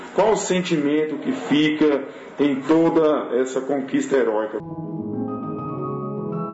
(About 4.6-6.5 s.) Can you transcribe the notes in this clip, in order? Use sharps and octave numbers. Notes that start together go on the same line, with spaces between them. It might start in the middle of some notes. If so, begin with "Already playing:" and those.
Already playing: E3
D#3
G#3
A2
C4
G#3 D#6
D#3 D#6
C#3 D#6
F#3 C#6
D#6
G#3
G#3
E3 C#6
E3 E6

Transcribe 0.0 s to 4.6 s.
Qual o sentimento que fica em toda essa conquista heróica?